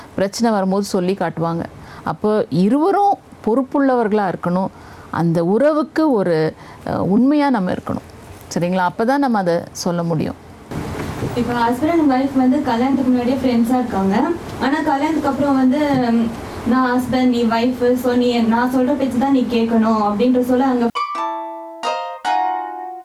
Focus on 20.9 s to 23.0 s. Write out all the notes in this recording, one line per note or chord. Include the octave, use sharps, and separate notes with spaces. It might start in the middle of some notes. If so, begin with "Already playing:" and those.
B5 C#6 D6
E4 A5
C5 D#5 F5 A#5
D#4 F4 F#4 F#5 G#5 A#5